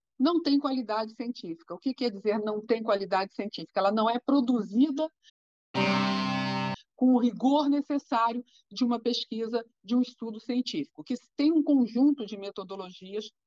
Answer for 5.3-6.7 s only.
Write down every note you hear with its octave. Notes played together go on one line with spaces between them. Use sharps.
G2 C3 A#5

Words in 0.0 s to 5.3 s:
não tem qualidade científica. O que quer dizer não tem qualidade científica? Ela não é produzida